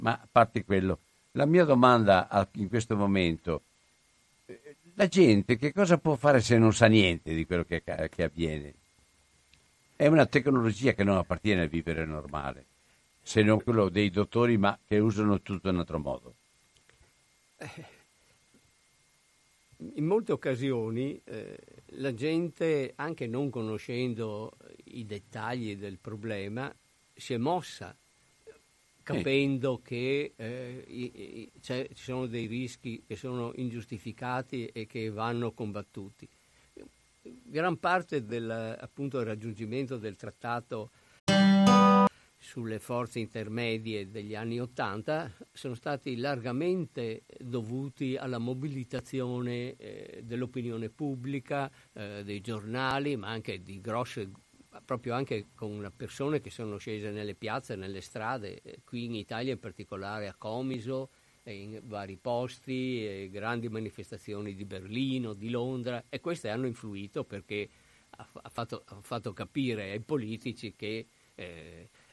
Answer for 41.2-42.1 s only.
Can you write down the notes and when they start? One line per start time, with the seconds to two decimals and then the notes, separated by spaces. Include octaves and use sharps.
41.28 G3
41.67 B3